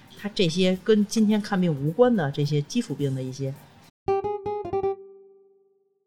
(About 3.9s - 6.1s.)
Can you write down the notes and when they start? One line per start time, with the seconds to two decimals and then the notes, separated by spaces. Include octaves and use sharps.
4.08 G4
4.24 G#4
4.46 G#4
4.65 F4
4.73 G4
4.83 G4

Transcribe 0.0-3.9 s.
他这些跟今天看病无关的这些基础病的一些